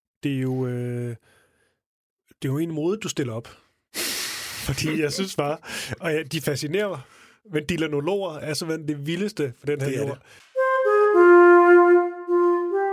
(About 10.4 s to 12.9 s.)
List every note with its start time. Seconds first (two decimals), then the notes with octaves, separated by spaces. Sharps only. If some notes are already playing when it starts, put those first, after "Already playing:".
10.56 C5
10.85 G#4
11.13 F4
12.28 F4
12.71 G4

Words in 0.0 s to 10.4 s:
det er jo, uh, det er jo en måde, du stiller op. Fordi jeg synes bare, og ja, de fascinerer men dilanologer er simpelthen det vildeste for den her Det er jord.